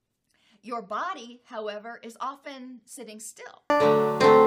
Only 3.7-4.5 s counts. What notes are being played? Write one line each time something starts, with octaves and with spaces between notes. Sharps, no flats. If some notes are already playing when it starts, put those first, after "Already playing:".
Already playing: D4
D3 F#3 A3
D3 F#3 A3 C4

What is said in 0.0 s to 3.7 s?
Your body, however, is often sitting still.